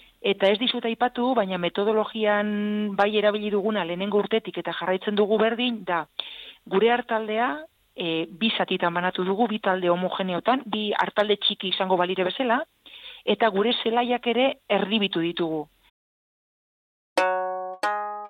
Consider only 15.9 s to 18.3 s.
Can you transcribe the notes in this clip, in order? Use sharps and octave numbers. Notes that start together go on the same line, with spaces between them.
F#3
G#3